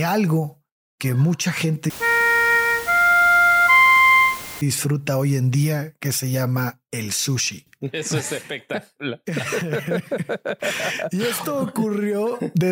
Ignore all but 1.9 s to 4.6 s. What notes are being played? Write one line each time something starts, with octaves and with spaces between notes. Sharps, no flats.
A#4
F5
C6